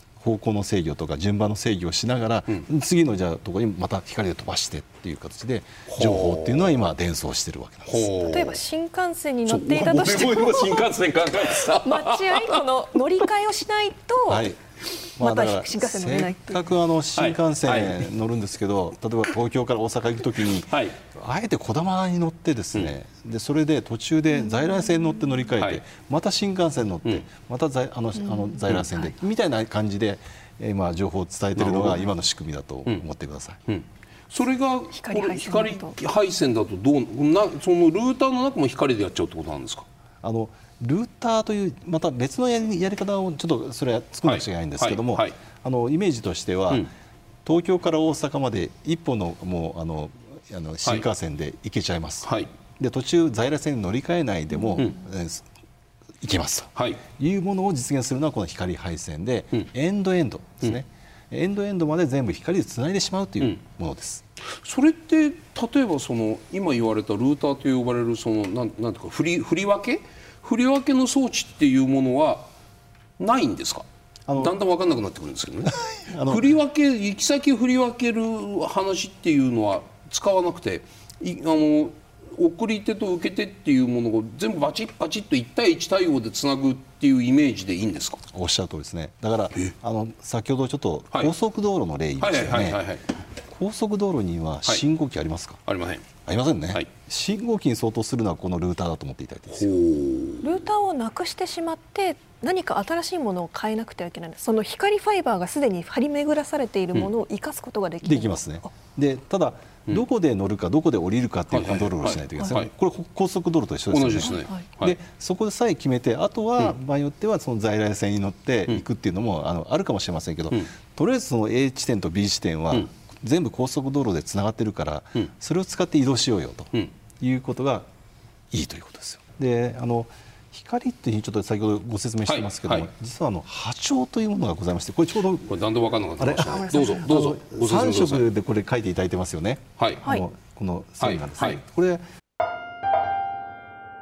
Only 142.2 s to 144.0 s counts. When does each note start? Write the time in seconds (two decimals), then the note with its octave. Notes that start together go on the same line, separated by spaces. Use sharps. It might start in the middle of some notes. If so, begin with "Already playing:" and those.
142.40 F5
142.83 G5
142.93 F5
143.03 G5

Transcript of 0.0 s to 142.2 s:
方向の制御とか順番の制御をしながら、うん、次のじゃあところにまた光で飛ばしてっていう形で情報っていうのは今伝送してるわけなんです。例えば新幹線に乗っていたとしても新幹線考えてさ待合この乗り換えをしないと、はいまた新幹線乗れない。せっかくあの新幹線乗るんですけど、例えば東京から大阪行くときに、あえてこだまに乗ってですね、でそれで途中で在来線乗って乗り換えて、また新幹線乗って、また在あのあの在来線で、みたいな感じで今情報を伝えているのが今の仕組みだと思ってください。それが光配線だとどうなそのルーターの中も光でやっちゃうってことなんですか？あのルーターというまた別のやりやり方をちょっとそれは作らなくちゃいけないんですけども、はいはい、あのイメージとしては、うん、東京から大阪まで一本のもうあのあの新幹線で行けちゃいます、はい、で途中在来線に乗り換えないでも、うん、行けますと、はい、いうものを実現するのはこの光配線で、うん、エンドエンドですね、エンドエンドまで全部光でつないでしまうというものです。それって例えばその今言われたルーターと呼ばれるそのなんなんていうか振り振り分け振り分けの装置っていうものはないんですか？だんだん分かんなくなってくるんですけどね。振り分け行き先振り分ける話っていうのは使わなくていあの 送り手と受け手っていうものを全部バチッバチッと1対1対応でつなぐっていうイメージでいいんですか？おっしゃる通りですね。だからあの先ほどちょっと高速道路の例言いましたよね。高速道路には信号機ありますか、はい、ありませんありませんね、はい、信号機に相当するのはこのルーターだと思っていただいてルーターをなくしてしまって何か新しいものを変えなくてはいけない。その光ファイバーがすでに張り巡らされているものを生かすことができる、うん、できますね。でただどこで乗るかどこで降りるかっていうコントロールをしないといけない。ですね、これ高速道路と一緒ですよね。で、ね、そこでさえ決めてあとは場合によってはその在来線に乗っていくっていうのもあのあるかもしれませんけど、とりあえずその A 地点と B 地点は 全部高速道路でつながってるから、うん、それを使って移動しようよということがいいということですよ。であの 光っていうふうにちょっと先ほどご説明してますけども、はいはい、実はあの波長というものがございましてこれちょうどこれだんだん分かんなかったどうぞどうぞ3色でこれ書いていただいてますよね、はい、このこの線がですね、はい、これいわ